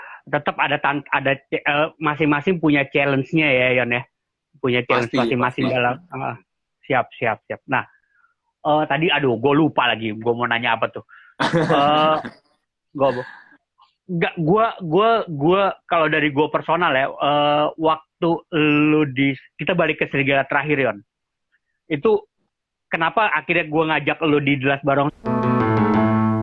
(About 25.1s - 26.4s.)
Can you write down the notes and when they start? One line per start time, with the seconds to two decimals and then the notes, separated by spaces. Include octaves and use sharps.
25.26 B2 A3
25.43 B2
25.60 A2
25.77 G#2
25.94 A2 A3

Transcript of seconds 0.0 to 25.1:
Tetap ada tan ada uh, masing-masing punya challenge-nya ya Yon ya. Punya challenge masing-masing dalam uh, siap siap siap. Nah uh, tadi aduh gue lupa lagi gue mau nanya apa tuh. uh, gue Gak, gue gue gue kalau dari gue personal ya, uh, waktu lu di kita balik ke serigala terakhir Yon, itu kenapa akhirnya gue ngajak lu di jelas barong?